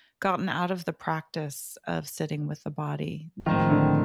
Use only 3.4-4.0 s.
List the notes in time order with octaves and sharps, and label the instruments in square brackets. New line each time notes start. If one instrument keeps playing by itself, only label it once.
[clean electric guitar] A2 F3 G#3 C4 F4 [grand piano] D#3
[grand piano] D3